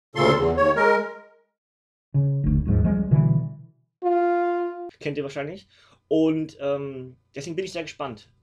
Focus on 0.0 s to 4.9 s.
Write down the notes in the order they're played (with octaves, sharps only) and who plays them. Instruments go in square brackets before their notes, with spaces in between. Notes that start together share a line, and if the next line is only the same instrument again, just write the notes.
[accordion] D2 A#2 C#3 A4 C6
E2
D#2 C#5
G#3 A#4
[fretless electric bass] C#3
F1 D2
D#1 D#2 G#2 F3
C#2 F3 G3 G#3
B2 D3 E3 G3
[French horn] F4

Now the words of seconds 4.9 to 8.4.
Kennt ihr wahrscheinlich. Und ähm, deswegen bin ich sehr gespannt.